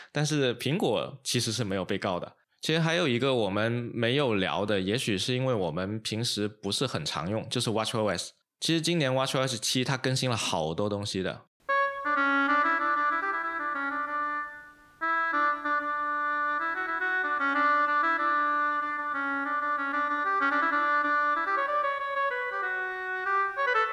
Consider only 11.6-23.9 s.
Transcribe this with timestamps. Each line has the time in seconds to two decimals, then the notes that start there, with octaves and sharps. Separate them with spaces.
11.69 C#5
12.05 D4
12.16 C#4
12.48 D4
12.64 E4
12.80 D4
12.96 D4
13.11 E4
13.22 G4
13.33 E4
13.43 E4
13.59 D4
13.75 C#4
13.91 D4
14.07 D4
15.02 E4
15.33 D4
15.65 D4
15.81 D4
16.60 E4
16.76 F#4
16.88 E4
17.01 F#4
17.24 D4
17.40 C#4
17.55 D4
17.87 D4
18.03 E4
18.19 D4
18.82 D4
18.98 D4
19.14 C#4
19.45 D4
19.62 D4
19.78 C#4
19.93 D4
20.09 D4
20.25 G4
20.41 C#4
20.51 D4
20.62 E4
20.72 D4
21.04 D4
21.36 E4
21.47 G4
21.57 C#5
21.68 D5
21.83 C#5
22.00 C#5
22.16 C#5
22.31 B4
22.52 G4
22.63 F#4
23.26 G4
23.58 C#5
23.67 B4
23.75 A4